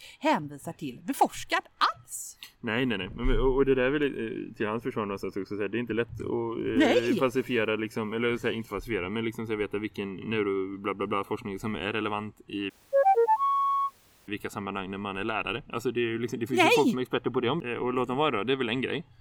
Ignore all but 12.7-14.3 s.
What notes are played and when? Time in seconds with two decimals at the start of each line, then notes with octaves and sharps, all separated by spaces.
12.93 C#5
13.05 G5
13.16 A#4
13.27 A5
13.39 C#6